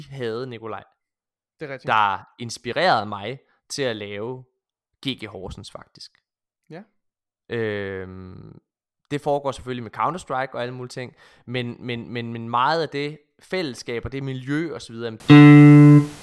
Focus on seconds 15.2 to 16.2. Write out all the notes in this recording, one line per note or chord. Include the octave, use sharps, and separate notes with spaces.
D3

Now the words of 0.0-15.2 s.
havde, Nikolaj, det er rigtigt. der inspirerede mig til at lave GG Horsens faktisk. Øh, det foregår selvfølgelig med Counter-Strike og alle mulige ting, men, men, men, men meget af det fællesskab og det miljø og så videre, men